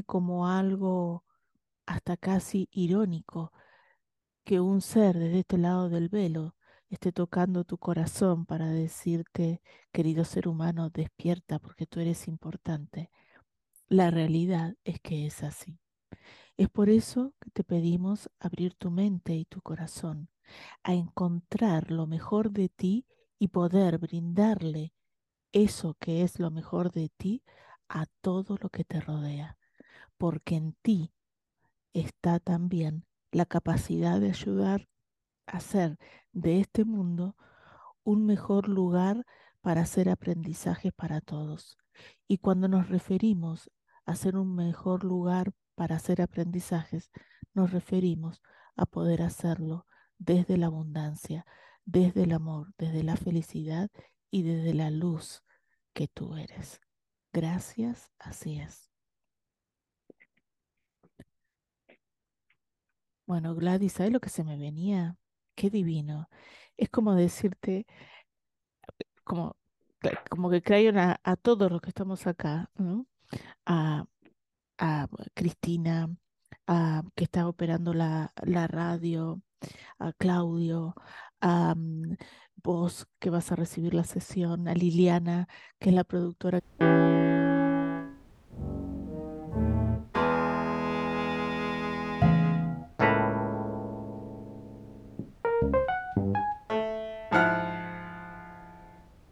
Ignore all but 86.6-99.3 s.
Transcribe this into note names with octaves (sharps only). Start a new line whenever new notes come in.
E3 C#4 G4
F#1 C#2
D#3
D#2 A2 A3
E2 G#3 A5 C6
C#3 E3 A3 F5
C#2 A2 A#3 A4 B4 A#5
A#4
C#2
C5
F#5
G2
G#5
A3
G#2 F3 E4 F#5 F6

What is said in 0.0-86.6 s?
como algo hasta casi irónico que un ser desde este lado del velo esté tocando tu corazón para decirte, querido ser humano, despierta porque tú eres importante. La realidad es que es así. Es por eso que te pedimos abrir tu mente y tu corazón a encontrar lo mejor de ti y poder brindarle eso que es lo mejor de ti a todo lo que te rodea, porque en ti está también la capacidad de ayudar hacer de este mundo un mejor lugar para hacer aprendizajes para todos. Y cuando nos referimos a ser un mejor lugar para hacer aprendizajes, nos referimos a poder hacerlo desde la abundancia, desde el amor, desde la felicidad y desde la luz que tú eres. Gracias, así es. Bueno, Gladys, ¿sabes lo que se me venía? qué divino. Es como decirte, como, como que creen a, todos los que estamos acá, A, Cristina, a, que está operando la, radio, a Claudio, a mm, vos que vas a recibir la sesión, a Liliana, que es la productora